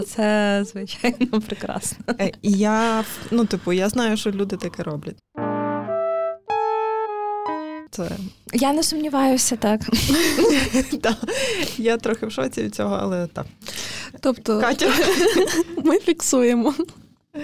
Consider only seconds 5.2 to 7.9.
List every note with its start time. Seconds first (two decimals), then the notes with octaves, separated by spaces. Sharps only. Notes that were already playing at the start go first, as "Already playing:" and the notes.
5.37 A#2 G#3 D4
5.88 G4 E5
6.50 A4 G#5
7.08 G#4
7.46 D#4 B5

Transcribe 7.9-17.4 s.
Це я не сумніваюся, так. Я трохи в шоці від цього, але так. Тобто Катя, ми фіксуємо.